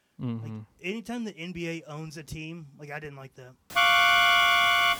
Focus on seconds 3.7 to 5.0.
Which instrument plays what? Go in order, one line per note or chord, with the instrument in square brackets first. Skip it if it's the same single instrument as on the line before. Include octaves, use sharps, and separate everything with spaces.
[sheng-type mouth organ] F5 C#6 D6 F#6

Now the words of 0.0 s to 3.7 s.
hmm Like anytime the NBA owns a team, like I didn't like that.